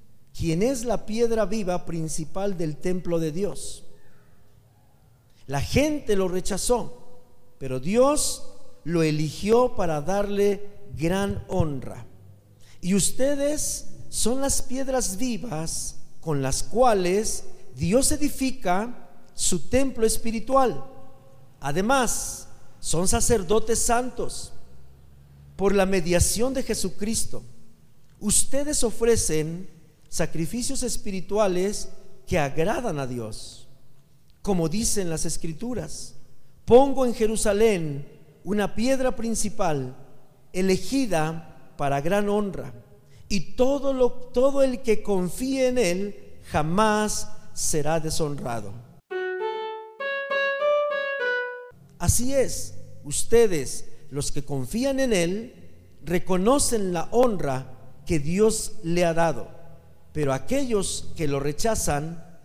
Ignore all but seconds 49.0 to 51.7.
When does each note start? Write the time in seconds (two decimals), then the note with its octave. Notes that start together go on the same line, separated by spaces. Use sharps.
49.11 F#4
49.40 A4
50.00 C#5
50.31 C#5
50.60 D5
50.91 C#5
51.20 B4